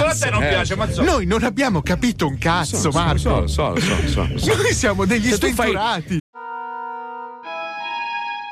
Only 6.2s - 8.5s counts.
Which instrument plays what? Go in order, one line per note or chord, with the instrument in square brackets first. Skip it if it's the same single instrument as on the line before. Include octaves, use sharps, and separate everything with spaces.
[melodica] B3 A#4
[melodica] E4 [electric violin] G#5
[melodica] A#5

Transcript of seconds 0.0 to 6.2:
Solo a te non Eh. piace, Mazzoli. Noi non abbiamo capito un cazzo, So, so, Marco. so, lo so, lo so, so, so. Noi siamo degli Cioè, tu fai, sventurati.